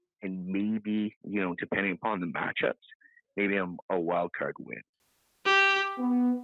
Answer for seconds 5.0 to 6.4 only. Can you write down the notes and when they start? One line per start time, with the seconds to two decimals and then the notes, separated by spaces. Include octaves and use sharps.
5.46 G4
5.98 B3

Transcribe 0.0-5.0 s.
and maybe you know, depending upon the matchups, maybe I'm a wild card win.